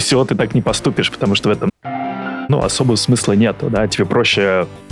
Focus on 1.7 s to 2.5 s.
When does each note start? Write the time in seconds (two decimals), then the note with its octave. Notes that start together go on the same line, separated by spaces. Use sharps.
1.85 C3 F5
1.95 G5
1.99 G3 F5
2.12 G5
2.22 C4 F6